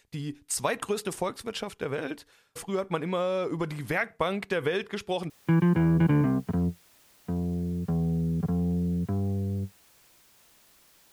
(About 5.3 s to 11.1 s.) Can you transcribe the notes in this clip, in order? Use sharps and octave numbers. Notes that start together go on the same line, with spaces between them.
E3
F3
E2 E3
E3
D2 D3
C2 C3
E2
F2
F2
E2
E2
F2
G2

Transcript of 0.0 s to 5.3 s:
Die zweitgrößte Volkswirtschaft der Welt. Früher hat man immer über die Werkbank der Welt gesprochen.